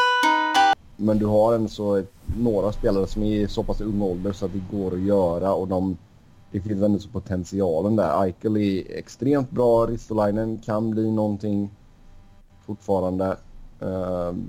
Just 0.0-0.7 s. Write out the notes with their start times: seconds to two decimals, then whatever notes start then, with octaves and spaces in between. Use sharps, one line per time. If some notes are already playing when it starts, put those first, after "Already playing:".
Already playing: B4
0.23 D#4
0.54 G4 B4 B5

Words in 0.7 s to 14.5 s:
men du har en så några spelare som är i så pass ung ålder så att det går att göra och de, det finns ändå så potentialen där. Eichel är extremt bra. Ristolainen kan bli någonting fortfarande.